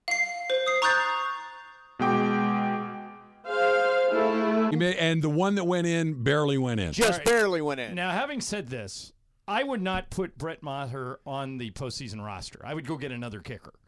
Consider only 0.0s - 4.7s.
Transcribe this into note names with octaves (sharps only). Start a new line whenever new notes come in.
F5 C7
C5
D#6 C7
A#5 C#6 D#6 F#6 G6 A6
B2 G#3 G5 D6
G#4 C5 F5
A3 E4 G#4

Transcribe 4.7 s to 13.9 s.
You made, and the one that went in barely went in. Just All right. barely went in. Now, having said this, I would not put Brett Maher on the postseason roster. I would go get another kicker.